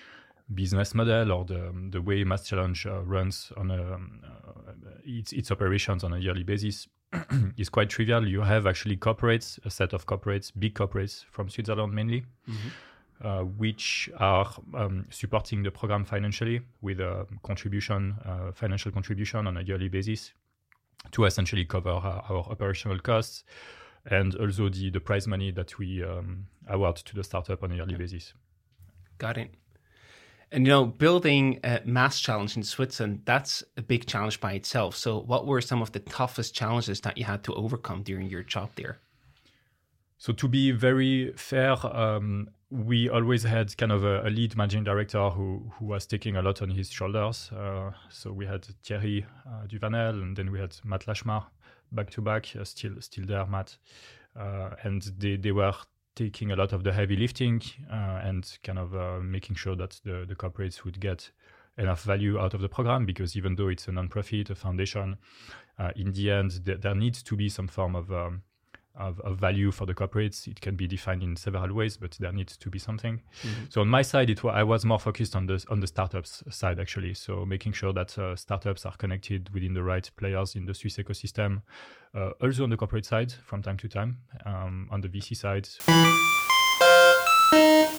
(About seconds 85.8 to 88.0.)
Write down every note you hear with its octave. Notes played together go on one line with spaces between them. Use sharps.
E3 B5
D6
C6
C5 F5
E6
D#4